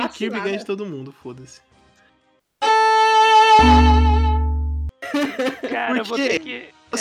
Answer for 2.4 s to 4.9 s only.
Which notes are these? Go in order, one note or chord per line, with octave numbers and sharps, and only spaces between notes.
A4
D2 B3